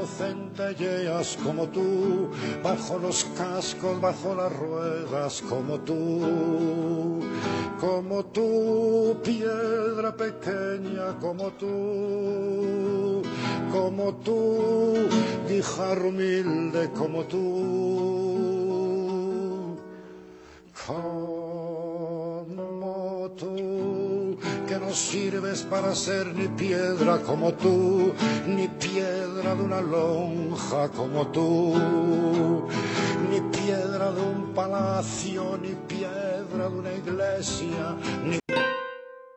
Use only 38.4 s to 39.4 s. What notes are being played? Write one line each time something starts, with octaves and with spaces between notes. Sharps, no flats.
B4 C5 G5 A#5